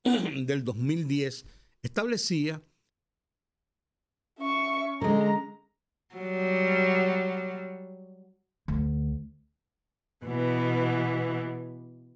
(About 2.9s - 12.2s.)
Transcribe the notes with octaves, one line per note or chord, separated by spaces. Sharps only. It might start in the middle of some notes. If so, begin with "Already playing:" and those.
C#4 E5 C#6
D3 G#3 A#5
F#3 G3
D2
B2 E3 B3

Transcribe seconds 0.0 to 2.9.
del 2010 establecía